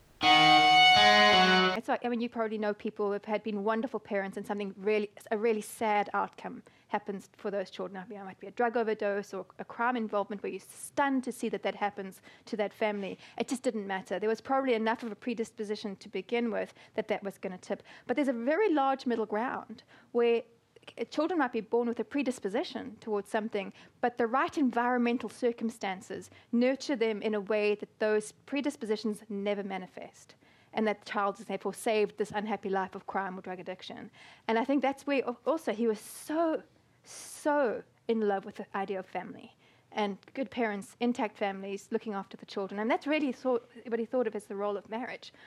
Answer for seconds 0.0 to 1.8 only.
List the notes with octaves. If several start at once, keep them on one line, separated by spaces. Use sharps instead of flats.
D#3 F#5
G#3
F#3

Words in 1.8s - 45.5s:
It's like, I mean, you probably know people who have had been wonderful parents and something really, a really sad outcome happens for those children. I mean, it might be a drug overdose or a crime involvement where you're stunned to see that that happens to that family. It just didn't matter. There was probably enough of a predisposition to begin with that that was going to tip. But there's a very large middle ground where children might be born with a predisposition towards something, but the right environmental circumstances nurture them in a way that those predispositions never manifest. And that the child is therefore saved this unhappy life of crime or drug addiction. And I think that's where also he was so, so in love with the idea of family and good parents, intact families, looking after the children. And that's really thought, what he thought of as the role of marriage,